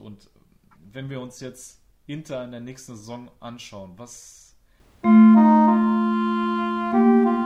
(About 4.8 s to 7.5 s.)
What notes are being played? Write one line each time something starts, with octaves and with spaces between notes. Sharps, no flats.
A3 F4
D#4
F4
A#3 G4
F4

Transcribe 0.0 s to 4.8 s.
Und wenn wir uns jetzt Inter in der nächsten Saison anschauen, was,